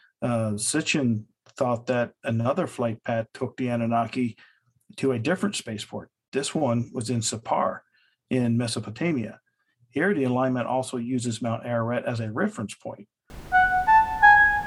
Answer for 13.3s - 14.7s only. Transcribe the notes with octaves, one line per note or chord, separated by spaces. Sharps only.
F#5
A5
G#5